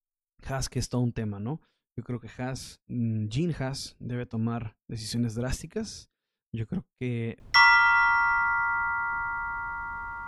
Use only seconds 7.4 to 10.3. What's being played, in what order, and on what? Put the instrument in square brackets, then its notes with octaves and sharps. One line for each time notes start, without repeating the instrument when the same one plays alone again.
[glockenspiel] A#5 C#6 D6 F6 B6